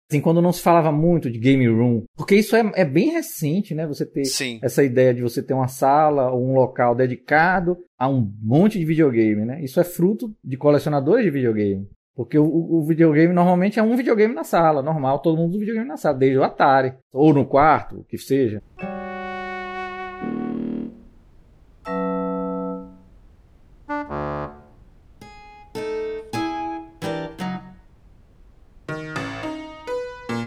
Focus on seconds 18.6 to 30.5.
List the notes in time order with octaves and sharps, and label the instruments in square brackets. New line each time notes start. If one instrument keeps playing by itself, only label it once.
[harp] G3 C#5 E7 [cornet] F#4
[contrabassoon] D#1
[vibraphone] F#3 C#4 B4 E5 A5 E6
[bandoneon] D4
D2
[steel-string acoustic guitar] G#4
A3 D#4 A4
E4 G#4 G#5
E3 D4 G4 A#4 D5
C#3 F#3 D#4
[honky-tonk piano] D#3
A1
D#4
B4
A#2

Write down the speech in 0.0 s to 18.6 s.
Assim, quando não se falava muito de game room, porque isso é, é bem recente, né? Você ter Sim. essa ideia de você ter uma sala ou um local dedicado a um monte de videogame, né? Isso é fruto de colecionadores de videogame. Porque o, o, videogame normalmente é um videogame na sala, normal, todo mundo usa videogame na sala, desde o Atari, ou no quarto, o que seja.